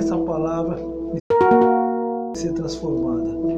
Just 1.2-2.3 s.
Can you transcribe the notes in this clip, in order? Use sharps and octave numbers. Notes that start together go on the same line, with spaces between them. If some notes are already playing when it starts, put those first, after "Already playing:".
A#4
F#4
A#3
F#4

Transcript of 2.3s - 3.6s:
ser transformada.